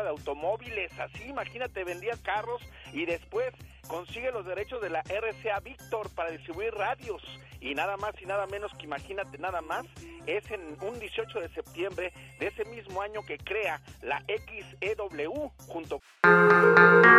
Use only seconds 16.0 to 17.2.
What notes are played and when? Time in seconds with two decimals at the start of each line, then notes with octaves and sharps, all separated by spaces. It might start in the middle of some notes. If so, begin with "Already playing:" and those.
16.24 F3 G#4
16.50 F3
16.63 A#4
16.76 F3 G#4
16.90 A#4
17.03 A#3 F#4